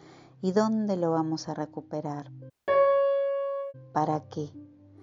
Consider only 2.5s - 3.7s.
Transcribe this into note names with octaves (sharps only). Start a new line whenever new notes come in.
C#5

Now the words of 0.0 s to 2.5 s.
¿Y dónde lo vamos a recuperar?